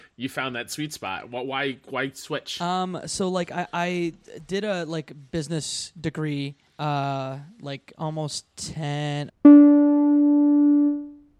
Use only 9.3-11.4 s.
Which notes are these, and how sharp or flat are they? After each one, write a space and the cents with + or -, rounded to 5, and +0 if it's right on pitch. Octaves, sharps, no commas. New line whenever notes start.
D4 -15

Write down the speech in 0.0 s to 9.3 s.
you found that sweet spot. Why? Why switch? Um, so like I, I did a like business degree, uh, like almost ten.